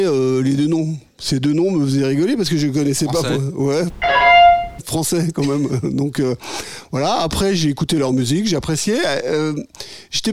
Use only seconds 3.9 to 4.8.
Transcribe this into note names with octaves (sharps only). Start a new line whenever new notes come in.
F5
C#5
B5
F5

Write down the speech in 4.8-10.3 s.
français quand même. Donc euh, voilà. Après j'ai écouté leur musique j'ai apprécié euh, j'étais